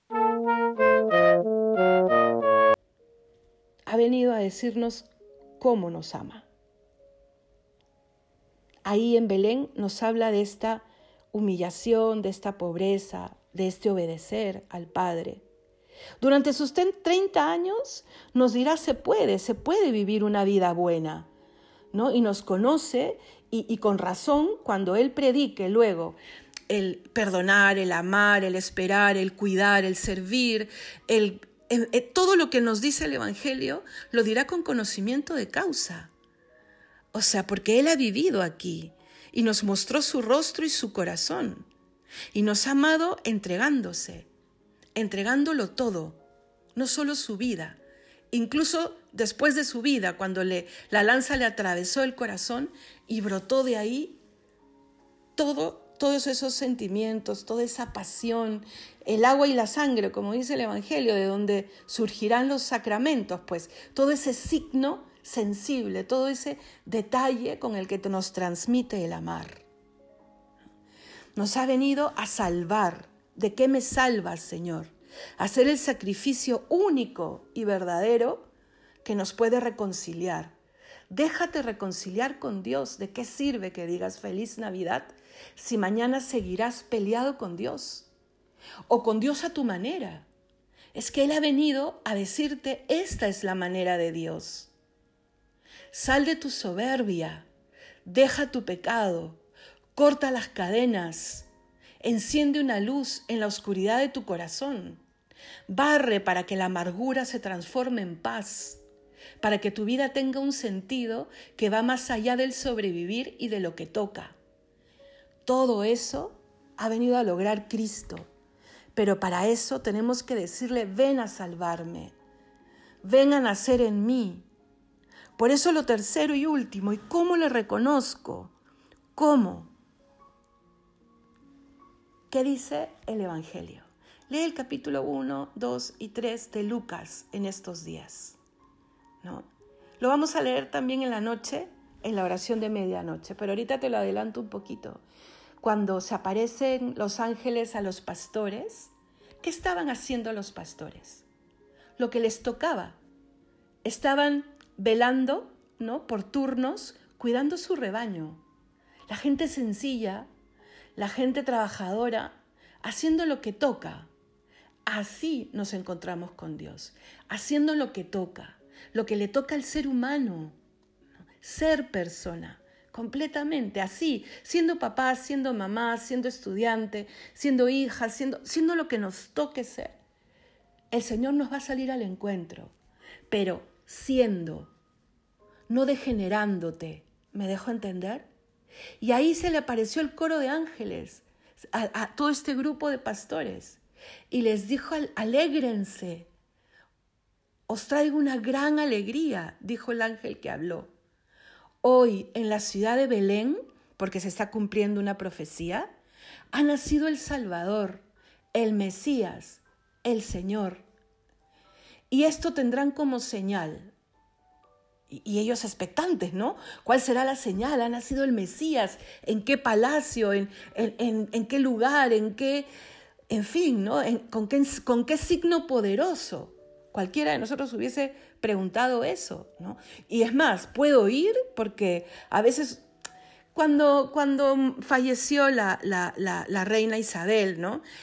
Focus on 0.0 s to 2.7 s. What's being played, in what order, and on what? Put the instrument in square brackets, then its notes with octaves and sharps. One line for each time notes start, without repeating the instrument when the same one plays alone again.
[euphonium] A#3 [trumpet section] A4
[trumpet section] A#4
[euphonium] A3 [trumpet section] C5
[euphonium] F3 [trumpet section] D#5
[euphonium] A3
[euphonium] F#3 [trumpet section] F5
[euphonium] A#2 [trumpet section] D#5
[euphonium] A2 [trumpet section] C#5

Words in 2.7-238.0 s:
ha venido a decirnos cómo nos ama. Ahí en Belén nos habla de esta humillación, de esta pobreza, de este obedecer al Padre. Durante sus 30 años nos dirá se puede, se puede vivir una vida buena. Y nos conoce y, con razón cuando Él predique luego el perdonar, el amar, el esperar, el cuidar, el servir, el, eh, todo lo que nos dice el Evangelio lo dirá con conocimiento de causa. O sea, porque Él ha vivido aquí y nos mostró su rostro y su corazón y nos ha amado entregándose, entregándolo todo, no solo su vida, incluso después de su vida, cuando le, la lanza le atravesó el corazón y brotó de ahí todo, todos esos sentimientos, toda esa pasión, el agua y la sangre, como dice el Evangelio, de donde surgirán los sacramentos, pues todo ese signo sensible, todo ese detalle con el que nos transmite el amar. Nos ha venido a salvar. ¿De qué me salvas, Señor? Hacer el sacrificio único y verdadero que nos puede reconciliar. Déjate reconciliar con Dios. ¿De qué sirve que digas feliz Navidad si mañana seguirás peleado con Dios? O con Dios a tu manera. Es que Él ha venido a decirte, esta es la manera de Dios. Sal de tu soberbia, deja tu pecado, corta las cadenas, Enciende una luz en la oscuridad de tu corazón. Barre para que la amargura se transforme en paz, para que tu vida tenga un sentido que va más allá del sobrevivir y de lo que toca. Todo eso ha venido a lograr Cristo, pero para eso tenemos que decirle, ven a salvarme, ven a nacer en mí. Por eso lo tercero y último, ¿y cómo le reconozco? ¿Cómo? ¿Qué dice el Evangelio? Lee el capítulo 1, 2 y 3 de Lucas en estos días. ¿no? Lo vamos a leer también en la noche, en la oración de medianoche, pero ahorita te lo adelanto un poquito. Cuando se aparecen los ángeles a los pastores, ¿qué estaban haciendo los pastores? Lo que les tocaba. Estaban velando, ¿no? Por turnos, cuidando su rebaño. La gente sencilla la gente trabajadora haciendo lo que toca. Así nos encontramos con Dios, haciendo lo que toca, lo que le toca al ser humano, ser persona, completamente así, siendo papá, siendo mamá, siendo estudiante, siendo hija, siendo, siendo lo que nos toque ser. El Señor nos va a salir al encuentro, pero siendo, no degenerándote. ¿Me dejo entender? Y ahí se le apareció el coro de ángeles a, todo este grupo de pastores y les dijo, alégrense, os traigo una gran alegría, dijo el ángel que habló. Hoy en la ciudad de Belén, porque se está cumpliendo una profecía, ha nacido el Salvador, el Mesías, el Señor. Y esto tendrán como señal. Y ellos expectantes, ¿no? ¿Cuál será la señal? ¿Ha nacido el Mesías? ¿En qué palacio? ¿En, en, qué lugar? ¿En qué, en fin, ¿no? ¿con, qué, ¿Con qué signo poderoso? Cualquiera de nosotros hubiese preguntado eso, ¿no? Y es más, puedo ir porque a veces cuando, cuando falleció la, la, reina Isabel, ¿no?